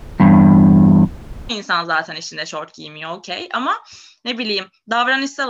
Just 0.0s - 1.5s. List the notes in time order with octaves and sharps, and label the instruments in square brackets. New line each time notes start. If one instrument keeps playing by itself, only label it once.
[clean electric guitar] E2 G2